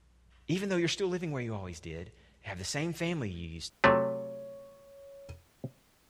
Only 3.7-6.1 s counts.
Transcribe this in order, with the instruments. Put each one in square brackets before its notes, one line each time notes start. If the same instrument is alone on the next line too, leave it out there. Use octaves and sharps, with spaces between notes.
[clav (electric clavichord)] C3 F#3 A3 [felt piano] C#5